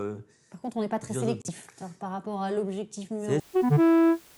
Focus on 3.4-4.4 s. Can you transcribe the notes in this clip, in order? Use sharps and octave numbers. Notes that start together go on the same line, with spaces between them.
F#4
B3
D3
E4